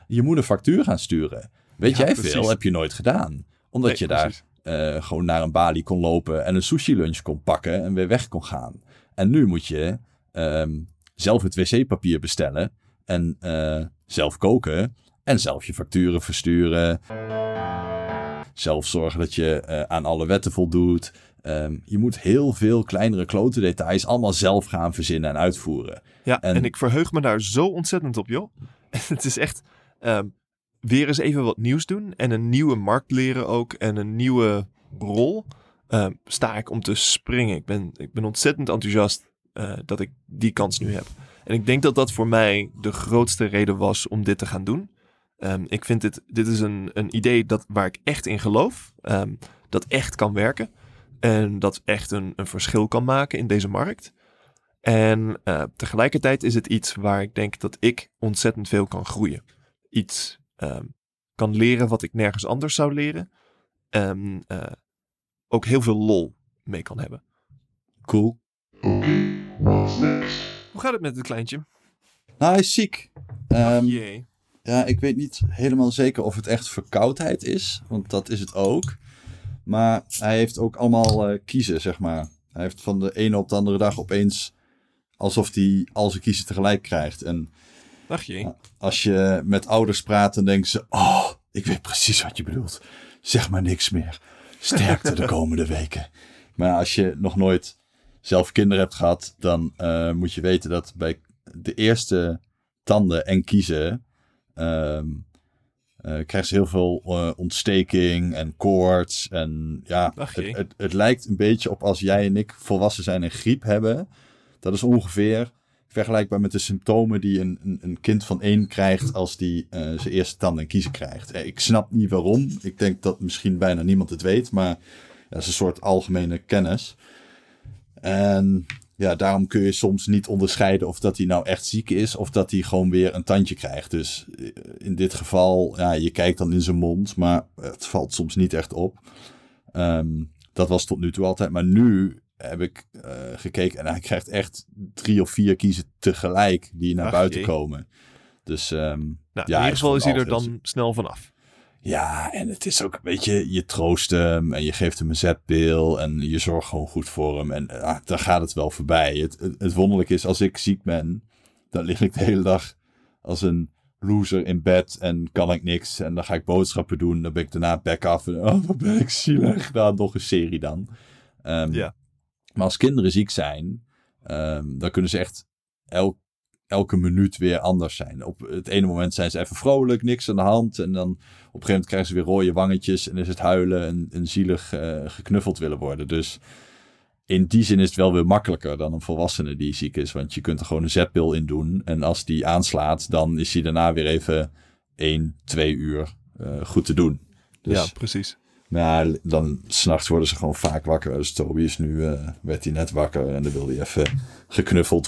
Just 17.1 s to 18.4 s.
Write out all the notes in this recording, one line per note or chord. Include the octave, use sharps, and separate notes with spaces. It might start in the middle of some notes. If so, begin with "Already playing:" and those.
Already playing: A2
A3
F2
A3
D2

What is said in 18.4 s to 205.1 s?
Zelf zorgen dat je eh, aan alle wetten voldoet. Ehm, je moet heel veel kleinere klote details allemaal zelf gaan verzinnen en uitvoeren. Ja, en, En- ik verheug me daar zo ontzettend op, joh. het is echt ehm, weer eens even wat nieuws doen. En een nieuwe markt leren ook. En een nieuwe rol. Ehm, sta ik om te springen. Ik ben, ik ben ontzettend enthousiast eh, dat ik die kans nu heb. En ik denk dat dat voor mij de grootste reden was om dit te gaan doen. Ik vind dit, dit is een, een idee dat, waar ik echt in geloof. dat echt kan werken. En dat echt een, een verschil kan maken in deze markt. En eh, tegelijkertijd is het iets waar ik denk dat ik ontzettend veel kan groeien. Iets ehm, kan leren wat ik nergens anders zou leren. En eh, ook heel veel lol mee kan hebben. Cool. Hoe gaat het met het kleintje? Nou, hij is ziek. Jee. Ja, ik weet niet helemaal zeker of het echt verkoudheid is, want dat is het ook. Maar hij heeft ook allemaal eh, kiezen, zeg maar. Hij heeft van de ene op de andere dag opeens alsof hij al zijn kiezen tegelijk krijgt. En Ach jee. als je met ouders praat, dan denken ze: Oh, ik weet precies wat je bedoelt. Zeg maar niks meer. Sterkte de komende weken. Maar als je nog nooit zelf kinderen hebt gehad, dan eh, moet je weten dat bij de eerste tanden en kiezen. ehm eh, krijgen ze heel veel eh, ontsteking en koorts. En ja, het, het, het lijkt een beetje op als jij en ik volwassen zijn en griep hebben. Dat is ongeveer vergelijkbaar met de symptomen die een, een, een kind van één krijgt als die eh, zijn eerste tanden en kiezen krijgt. Ik snap niet waarom. Ik denk dat misschien bijna niemand het weet, maar ja, dat is een soort algemene kennis. En ja, daarom kun je soms niet onderscheiden of dat hij nou echt ziek is of dat hij gewoon weer een tandje krijgt. Dus eh, in dit geval, ja, je kijkt dan in zijn mond, maar het valt soms niet echt op. Ehm, dat was tot nu toe altijd. Maar nu heb ik eh, gekeken en hij krijgt echt drie of vier kiezen tegelijk die naar Ach, buiten jee. komen. Dus ehm, Nou, Ja, in ieder geval is hij er dan snel vanaf. Ja, en het is ook, weet je, je troost hem en je geeft hem een zetpil en je zorgt gewoon goed voor hem. En ah, dan gaat het wel voorbij. Het, het, het wonderlijke is, als ik ziek ben, dan lig ik de hele dag als een loser in bed en kan ik niks. En dan ga ik boodschappen doen, dan ben ik daarna back af en oh, wat ben ik zielig. Dan nog een serie dan. Ehm, Ja. Maar als kinderen ziek zijn, ehm, dan kunnen ze echt elk elke minuut weer anders zijn. Op het ene moment zijn ze even vrolijk, niks aan de hand. En dan op een gegeven moment krijgen ze weer rode wangetjes. En is het huilen en, en zielig eh, geknuffeld willen worden. Dus in die zin is het wel weer makkelijker dan een volwassene die ziek is. Want je kunt er gewoon een zetpil in doen. En als die aanslaat, dan is hij daarna weer even 1, 2 uur eh, goed te doen. Dus, Ja, precies. Maar ja, dan s'nachts worden ze gewoon vaak wakker. Dus Toby is nu, eh, werd hij net wakker en dan wil hij even geknuffeld